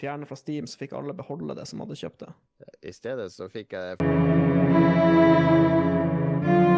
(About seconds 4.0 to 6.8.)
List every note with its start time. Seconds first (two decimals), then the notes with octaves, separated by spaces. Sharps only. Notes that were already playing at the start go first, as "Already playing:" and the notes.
Already playing: F2 C#3 E3
4.72 E4
6.44 F2 D3 F#3 F4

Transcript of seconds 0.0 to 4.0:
fjernet fra Steam, så fikk alle beholde det som hadde kjøpt det. I stedet så fikk jeg